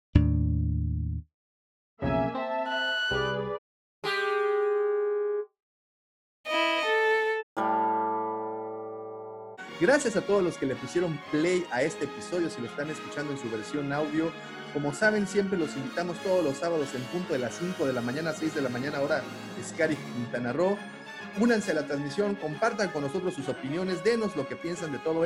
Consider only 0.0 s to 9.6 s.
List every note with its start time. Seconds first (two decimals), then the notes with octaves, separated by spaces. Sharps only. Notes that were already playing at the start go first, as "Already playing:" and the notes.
0.15 D#2 A2 D4
2.02 B1 F2 C#3 A#3 E5 G#5
2.35 C4 E5 A5
2.68 F#6
3.11 C2 G3 G#4 B4 D5
4.04 G#3 G4
6.48 E4 D#5
6.86 A4
7.57 A2 G3 F5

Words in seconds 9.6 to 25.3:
Gracias a todos los que le pusieron play a este episodio, si lo están escuchando en su versión audio. Como saben, siempre los invitamos todos los sábados en punto de las 5 de la mañana, 6 de la mañana, hora Scary Quintana Roo. Únanse a la transmisión, compartan con nosotros sus opiniones, denos lo que piensan de todo